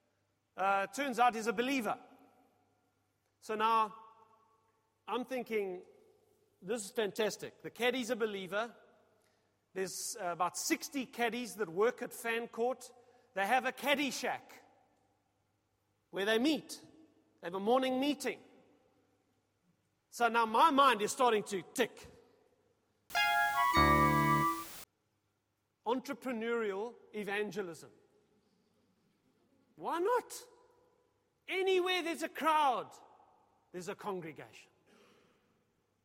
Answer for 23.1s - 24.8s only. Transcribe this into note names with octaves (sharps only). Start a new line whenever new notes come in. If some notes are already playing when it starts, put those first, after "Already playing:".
F5 G#5 G#6
B5 C#6
D2 E4 B5 D6 A#6 C#7